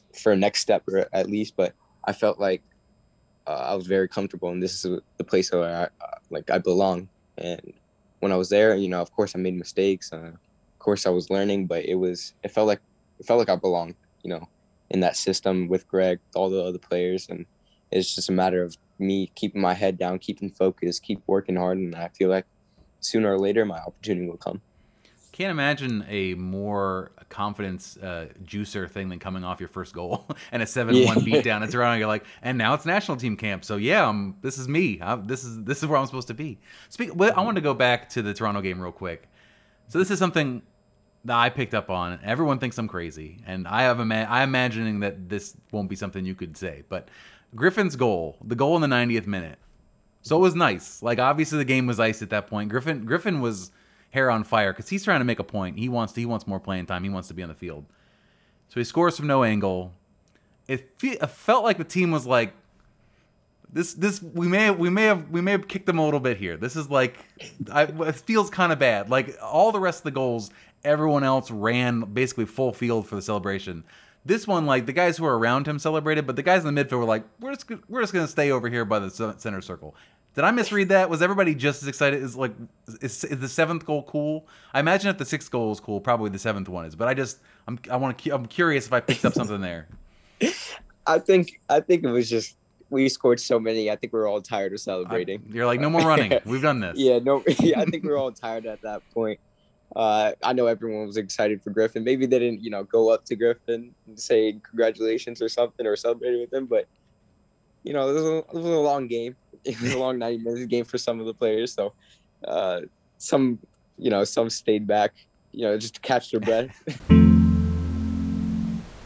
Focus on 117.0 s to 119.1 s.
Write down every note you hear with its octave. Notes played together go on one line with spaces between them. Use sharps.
E2 D#3 F3 A3 C4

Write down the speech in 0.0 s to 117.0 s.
for a next step at least. But I felt like uh, I was very comfortable, and this is the place where I uh, like I belong. And when I was there, you know, of course I made mistakes. Uh, of course I was learning, but it was it felt like it felt like I belonged. You know, in that system with Gregg, all the other players, and it's just a matter of me keeping my head down, keeping focused, keep working hard, and I feel like sooner or later my opportunity will come. Can't imagine a more confidence uh, juicer thing than coming off your first goal and a seven-one Yeah. beatdown it's around You're like, and now it's national team camp. So yeah, um, this is me. i this is this is where I'm supposed to be. Speak. Well, I want to go back to the Toronto game real quick. So this is something that I picked up on. Everyone thinks I'm crazy, and I have ima- I'm imagining that this won't be something you could say. But Griffin's goal, the goal in the 90th minute, so it was nice. Like obviously the game was iced at that point. Griffin Griffin was hair on fire because he's trying to make a point. He wants to, he wants more playing time. He wants to be on the field. So he scores from no angle. It, fe- it felt like the team was like this this we may have we may have we may have kicked them a little bit here. This is like I, it feels kind of bad. Like all the rest of the goals, everyone else ran basically full field for the celebration. This one, like the guys who were around him celebrated, but the guys in the midfield were like, "We're just we're just gonna stay over here by the center circle." Did I misread that? Was everybody just as excited? Is like is, is the seventh goal cool? I imagine if the sixth goal is cool, probably the seventh one is. But I just I'm I want to I'm curious if I picked up something there. I think I think it was just we scored so many. I think we are all tired of I- celebrating. you're like no more running. We've done this. yeah, no, yeah, I think we are all tired at that point. Uh, I know everyone was excited for Griffin. Maybe they didn't, you know, go up to Griffin and say congratulations or something or celebrate with him, but you know, it was a, it was a long game. It was a long ninety minutes game for some of the players. So, uh, some, you know, some stayed back, you know, just to catch their breath